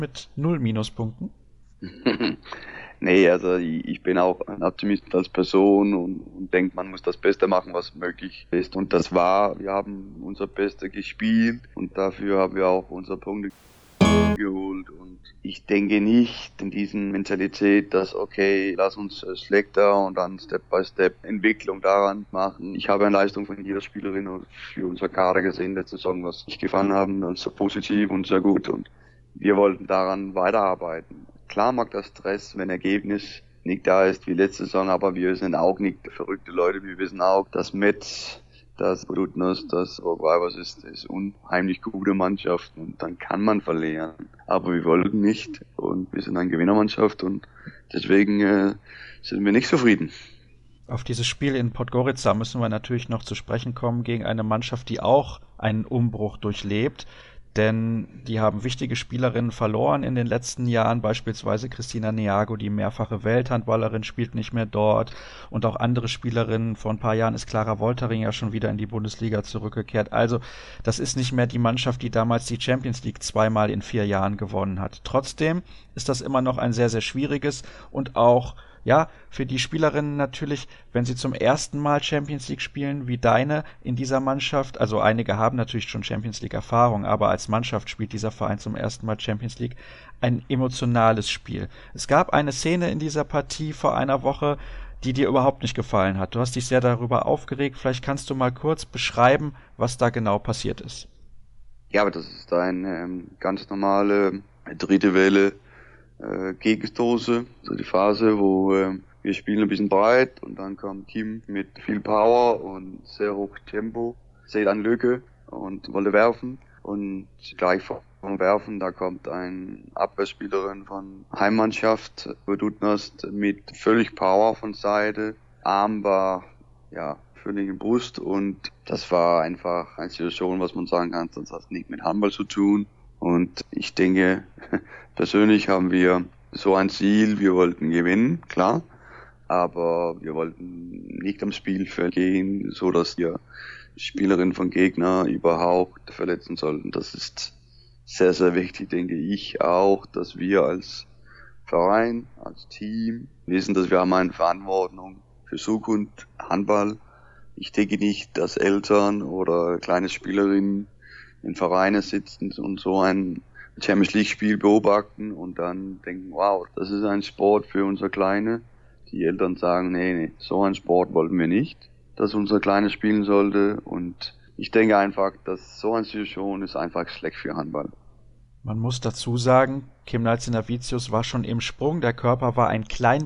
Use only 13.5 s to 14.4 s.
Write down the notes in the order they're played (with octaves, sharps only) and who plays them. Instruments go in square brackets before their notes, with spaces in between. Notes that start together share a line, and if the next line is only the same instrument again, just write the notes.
[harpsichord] E2 C#6 [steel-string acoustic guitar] G#3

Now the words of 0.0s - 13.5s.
mit 0 Minuspunkten? Nee, also ich, bin auch ein Optimist als Person und, und denke, man muss das Beste machen, was möglich ist. Und das war, wir haben unser Beste gespielt und dafür haben wir auch unsere Punkte